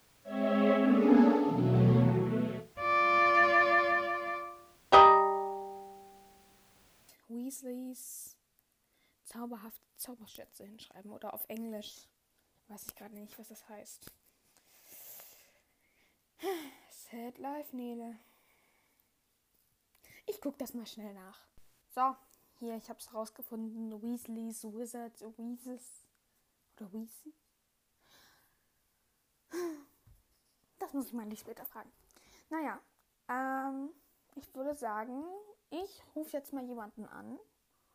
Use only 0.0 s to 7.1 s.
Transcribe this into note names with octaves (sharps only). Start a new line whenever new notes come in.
G#3 C4 C#5 E5
A#3 B3 C#4 D4 G#4 A4
D#2 B2 E3 F#3 A3
B2 A3
F4 D5
G3 G4 D#5 A#5